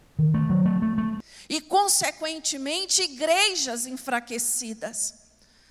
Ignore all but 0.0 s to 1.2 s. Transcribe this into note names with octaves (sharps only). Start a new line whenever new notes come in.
D#3
A3
F#3
A3
A3
A3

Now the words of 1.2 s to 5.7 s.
e, consequentemente, igrejas enfraquecidas.